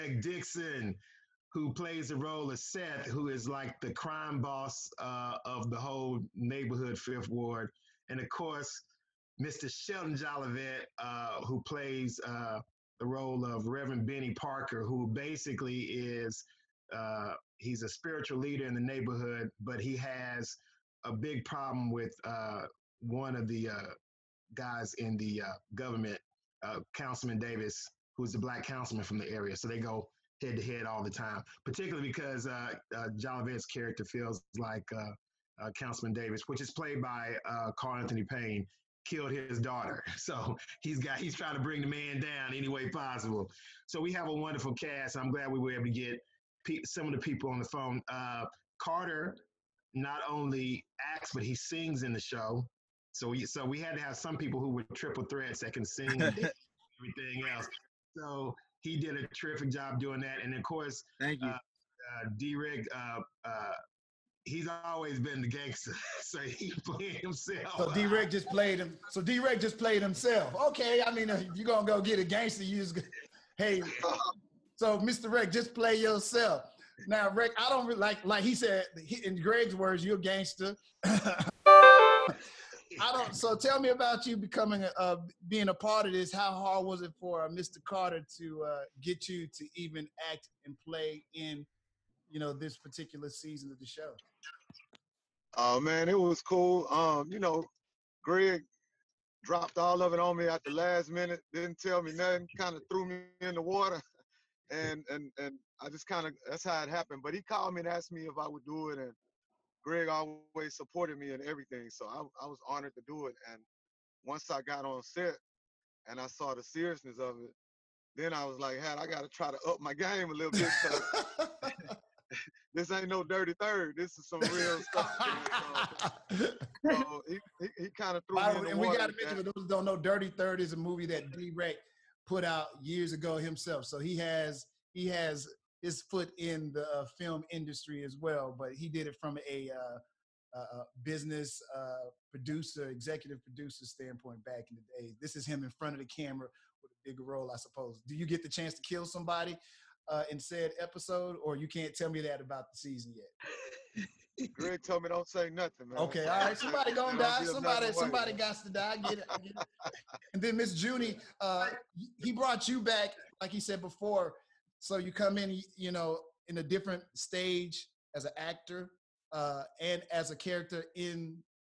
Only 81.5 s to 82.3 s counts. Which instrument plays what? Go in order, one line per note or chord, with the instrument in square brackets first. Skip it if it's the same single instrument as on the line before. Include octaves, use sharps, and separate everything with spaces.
[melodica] G4 [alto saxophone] D5
[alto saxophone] C5
A4